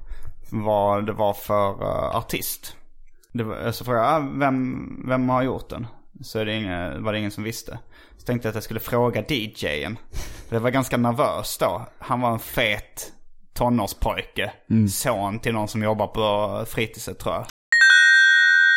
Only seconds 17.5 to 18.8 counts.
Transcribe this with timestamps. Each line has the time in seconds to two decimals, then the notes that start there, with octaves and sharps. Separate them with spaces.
17.72 A#6
17.81 G6
17.90 F#6